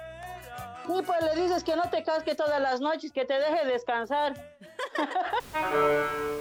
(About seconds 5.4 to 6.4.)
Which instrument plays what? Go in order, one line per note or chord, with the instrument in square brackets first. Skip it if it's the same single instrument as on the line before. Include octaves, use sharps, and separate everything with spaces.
[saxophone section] D#4
F#3
D3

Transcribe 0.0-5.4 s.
Y pues le dices que no te casque todas las noches, que te deje descansar.